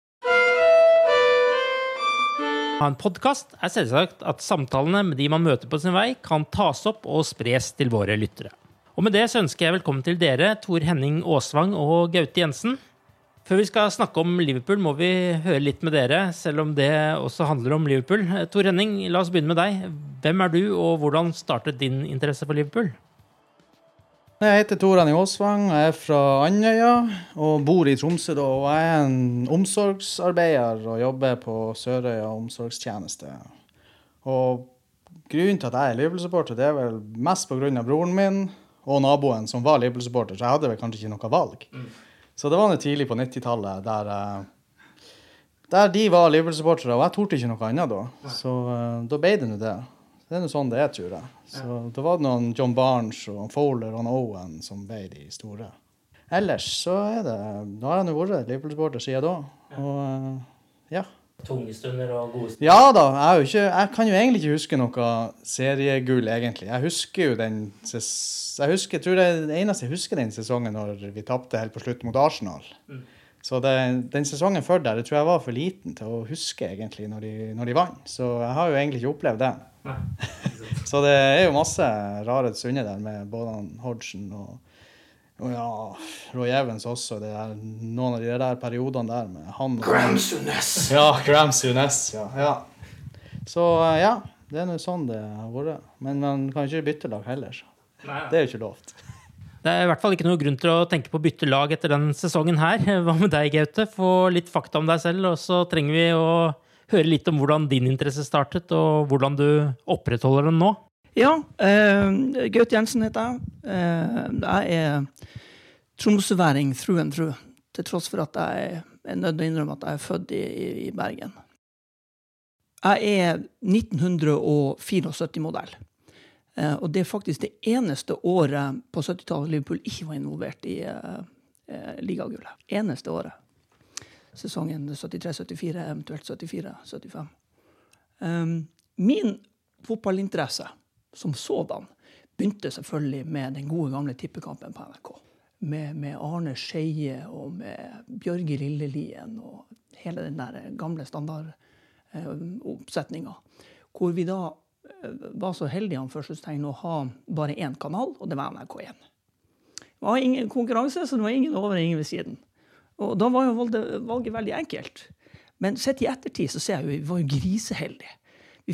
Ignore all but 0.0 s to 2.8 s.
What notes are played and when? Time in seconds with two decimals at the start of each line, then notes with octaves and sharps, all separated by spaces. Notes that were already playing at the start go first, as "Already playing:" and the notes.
0.23 B4 F5
0.56 E5
1.04 B4 D5
1.53 C5
1.98 D6
2.36 D4 A4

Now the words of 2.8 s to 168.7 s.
ha en podkast er selvsagt at samtalene med de man møter på sin vei, kan tas opp og spres til våre lyttere. Og med det så ønsker jeg velkommen til dere, Tor Henning Aasvang og Gaute Jensen. Før vi skal snakke om Liverpool, må vi høre litt med dere, selv om det også handler om Liverpool. Tor Henning, la oss begynne med deg. Hvem er du, og hvordan startet din interesse for Liverpool? Jeg heter Tor Henning Aasvang, jeg er fra Andøya og bor i Tromsø. da, og Jeg er en omsorgsarbeider og jobber på Sørøya omsorgstjeneste. Og Grunnen til at jeg er Liverpool-supporter, det er vel mest pga. broren min og naboen som var Liverpool-supporter, så jeg hadde vel kanskje ikke noe valg. Så det var nå tidlig på 90-tallet der, eh, der de var Liverpool-supportere, og jeg torde ikke noe annet da. Så eh, da ble det nå det. Det er nå sånn det er, tror jeg. Så var det noen John Barnes og Fowler og Owen som ble de store. Ellers så er det Nå har jeg nå vært Liverpool-supporter siden da. Og eh, ja. Tunge stunder og gode stunder. Ja da, jeg, ikke, jeg kan jo egentlig ikke huske noe seriegull, egentlig. Jeg husker jo den Jeg husker, jeg tror det det eneste jeg husker den sesongen når vi tapte helt på slutt mot Arsenal. Så det, den sesongen før der det tror jeg var for liten til å huske egentlig når de, når de vant. Så jeg har jo egentlig ikke opplevd det. Så det er jo masse rare stunder der med både Hodgson og, og ja, Roy Evans også. Det er noen av de der periodene der med han Graham Unes! Ja, Graham Unes. Ja. ja. Så eh, ja, det er nå sånn det har vært. Men man kan ikke bytte lag heller. Så. Det er jo ikke lovt. Det er i hvert fall ikke noe grunn til å tenke på å bytte lag etter denne sesongen her. Hva med deg, Gaute? Få litt fakta om deg selv, og så trenger vi å høre litt om hvordan din interesse startet, og hvordan du opprettholder den nå. Ja, uh, Gaute Jensen heter jeg. Uh, jeg er tromsøværing through and through, til tross for at jeg er nødt til å innrømme at jeg er født i, i, Bergen. Jeg er 1974-modell. Uh, og det er faktisk det eneste året på 70-tallet Liverpool ikke var involvert i uh, uh, ligagullet. Eneste året. Sesongen 73-74, eventuelt 74-75. Um, min fotballinteresse som sådan begynte selvfølgelig med den gode gamle tippekampen på NRK. Med, med Arne Skeie og med Bjørge Lillelien og hele den der gamle standardoppsetninga. Hvor vi da eh, var så heldige anførselstegn, å ha bare én kanal, og det var NRK1. Det var ingen konkurranse, så det var ingen over og ingen ved siden. Og da var jo valget, valget veldig enkelt. Men sett i ettertid så ser jeg jo vi var jo griseheldige. Vi